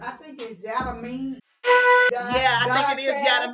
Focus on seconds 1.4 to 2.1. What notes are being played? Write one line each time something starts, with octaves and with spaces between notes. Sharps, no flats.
B4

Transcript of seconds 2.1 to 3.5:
God, yeah, I think it is Godcast.